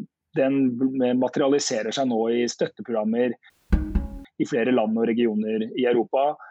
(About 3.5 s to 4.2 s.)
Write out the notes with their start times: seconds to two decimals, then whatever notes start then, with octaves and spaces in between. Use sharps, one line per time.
3.72 D#4
3.95 C#4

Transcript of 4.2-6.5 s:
i flere land og regioner i Europa.